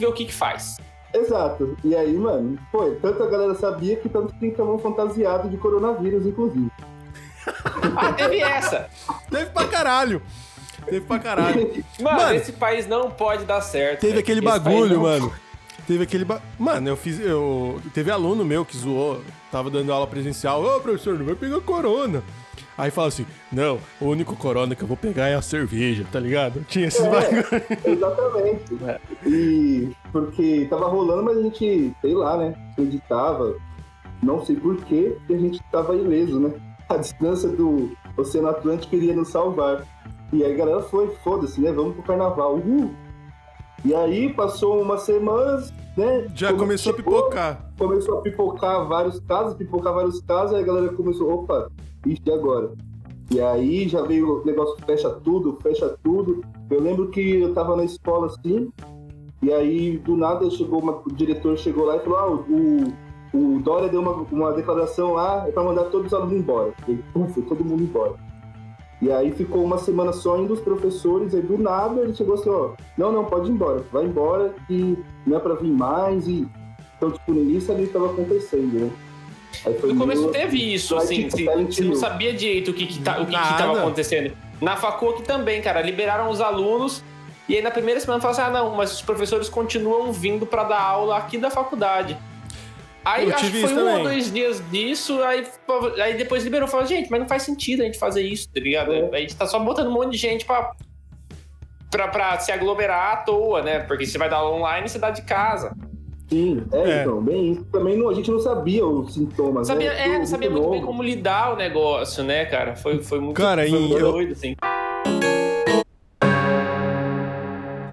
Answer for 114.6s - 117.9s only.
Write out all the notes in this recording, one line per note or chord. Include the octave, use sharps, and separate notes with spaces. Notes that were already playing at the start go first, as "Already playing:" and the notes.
F4 G4 B4 D6
F3 G#3 C#4
D4 A#4 C#5 G#5
E3 G#3 A3 E4 A#6
G2 C#3 C#4 C#5 G6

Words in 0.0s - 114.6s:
vê o que, que faz. Exato. E aí, mano, foi. Tanto a galera sabia que tanto que estavam fantasiados de coronavírus, inclusive. Ah, teve essa. Teve pra caralho. Teve pra caralho. Mano, Mano, esse país não pode dar certo. Teve velho. aquele Esse bagulho, não- mano. Teve aquele ba... Mano, eu fiz. Eu... Teve aluno meu que zoou. Tava dando aula presencial. Ô, professor, não vai pegar corona. Aí fala assim: Não, o único corona que eu vou pegar é a cerveja, tá ligado? Tinha esses É. bagulho. Exatamente. É. E porque tava rolando, mas a gente, sei lá, né? Acreditava. Não sei por quê, que a gente tava ileso, né? A distância do Oceano Atlântico iria nos salvar. E aí a galera foi, foda-se, né? Vamos pro carnaval. Uhul! E aí passou umas semanas, né? Já começou a pipocar. Começou a pipocar vários casos, pipocar vários casos, aí a galera começou, opa, ixi, e agora? E aí já veio o negócio fecha tudo, fecha tudo. Eu lembro que eu tava na escola assim, e aí do nada chegou uma, o diretor chegou lá e falou: ah, o, o Dória deu uma, uma declaração lá é pra mandar todos os alunos embora. E pum, foi todo mundo embora. E aí ficou uma semana só indo os professores, aí do nada ele chegou assim, ó, não, não, pode ir embora, vai embora que não é pra vir mais, e Então, tipo, ninguém sabia o que estava acontecendo, né? Aí foi No começo teve isso, assim, tipo, você, Silent você não sabia direito o que, que, tá, o que, que tava acontecendo. Na faculdade também, cara, liberaram os alunos e aí na primeira semana falaram assim, ah não, mas os professores continuam vindo pra dar aula aqui da faculdade. Aí Eu acho que foi um também. ou dois dias disso, aí, aí depois liberou e falou, gente, mas não faz sentido a gente fazer isso, tá ligado? É. A gente tá só botando um monte de gente pra, pra, pra se aglomerar à toa, né? Porque você vai dar online e você dá de casa. Sim, é, É. então, bem isso. Também não, a gente não sabia os sintomas, Sabia, né? é, não sabia muito bem novo. como lidar o negócio, né, cara? Foi, foi muito, Cara, foi muito eu- doido, assim.